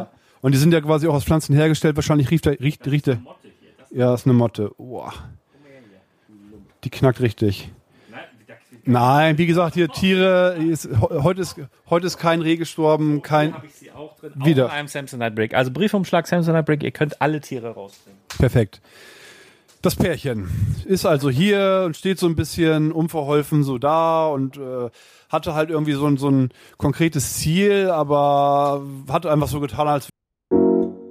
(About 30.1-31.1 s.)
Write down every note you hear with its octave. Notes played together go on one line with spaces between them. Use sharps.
F#3 A#3 C#4 E4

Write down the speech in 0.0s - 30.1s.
Ne? Und die sind ja quasi auch aus Pflanzen hergestellt. Wahrscheinlich riecht der, riecht, riecht der. Ja, ist eine Motte. Boah. Die knackt richtig. Nein, wie gesagt, hier Tiere. Hier ist, he- heute, ist, heute ist kein Reh gestorben, kein. habe ich sie auch drin. Wieder. Auch in einem Samsonite Brick. Also Briefumschlag Samsonite Brick. Ihr könnt alle Tiere rausbringen. Perfekt. Das Pärchen ist also hier und steht so ein bisschen unverholfen so da und äh, hatte halt irgendwie so ein, so ein konkretes Ziel, aber hatte einfach so getan, als